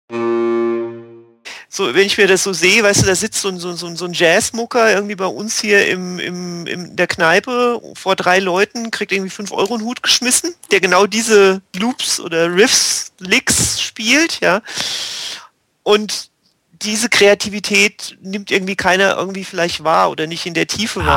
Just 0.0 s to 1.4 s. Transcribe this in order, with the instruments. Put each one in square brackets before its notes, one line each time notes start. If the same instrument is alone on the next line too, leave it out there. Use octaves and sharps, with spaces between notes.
[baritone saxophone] A#2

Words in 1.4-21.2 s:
So, wenn ich mir das so sehe, weißt du, da sitzt so, so, so, so ein Jazzmucker irgendwie bei uns hier im, im, in der Kneipe vor drei Leuten, kriegt irgendwie fünf Euro einen Hut geschmissen, der genau diese Loops oder Riffs, Licks spielt, ja. Und diese Kreativität nimmt irgendwie keiner irgendwie vielleicht wahr oder nicht in der Tiefe wahr.